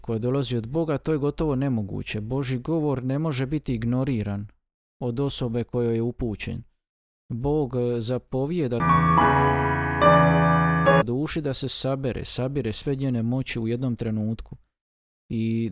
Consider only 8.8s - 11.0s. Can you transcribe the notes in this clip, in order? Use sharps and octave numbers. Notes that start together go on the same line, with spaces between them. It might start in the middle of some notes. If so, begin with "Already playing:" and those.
Already playing: E2 C#3 E3 D6
C#6
E2 C#3 E3 B5
E2 C#3 E3 D5
C#3 E3 C#5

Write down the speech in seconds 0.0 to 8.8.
koja dolazi od Boga, to je gotovo nemoguće. Boži govor ne može biti ignoriran od osobe kojoj je upućen. Bog zapovijeda